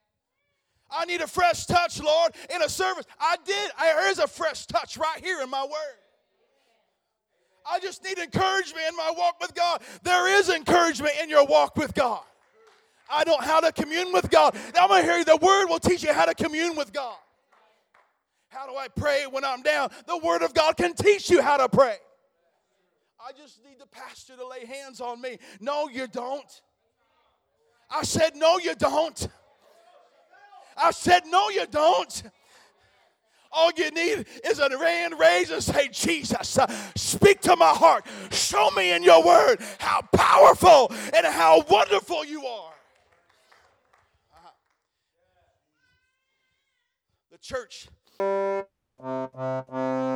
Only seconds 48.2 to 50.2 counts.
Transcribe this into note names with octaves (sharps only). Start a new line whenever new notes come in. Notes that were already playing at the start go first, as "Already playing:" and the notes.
Already playing: G3
C3
C3
C3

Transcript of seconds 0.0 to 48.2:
I need a fresh touch, Lord, in a service. I did. There is a fresh touch right here in my word. I just need encouragement in my walk with God. There is encouragement in your walk with God. I don't how to commune with God. I'm going to hear you. The word will teach you how to commune with God. How do I pray when I'm down? The Word of God can teach you how to pray. I just need the pastor to lay hands on me. No, you don't. I said, No, you don't. I said, No, you don't. All you need is a hand raised and say, Jesus, uh, speak to my heart. Show me in your word how powerful and how wonderful you are. Uh-huh. The church